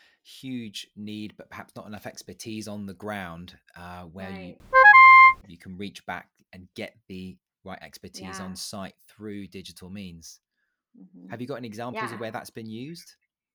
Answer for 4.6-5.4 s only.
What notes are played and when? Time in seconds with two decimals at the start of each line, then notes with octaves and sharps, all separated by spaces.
4.75 C5
4.84 G#5
4.93 C6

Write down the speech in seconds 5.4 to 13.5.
you, you can reach back and get the right expertise yeah. on site through digital means. Mm-hmm. Have you got any examples yeah. of where that's been used?